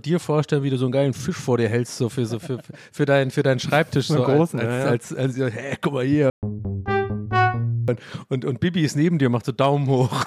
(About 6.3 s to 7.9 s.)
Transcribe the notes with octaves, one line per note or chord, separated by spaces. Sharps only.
G#2
G2
G#2 G4
G#2
A2 F#4
A#2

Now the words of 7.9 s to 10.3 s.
Und, und, und Bibi ist neben dir, macht so Daumen hoch.